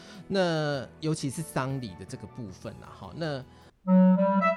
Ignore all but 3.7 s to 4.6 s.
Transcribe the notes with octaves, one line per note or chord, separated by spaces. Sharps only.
F#3
G3
E5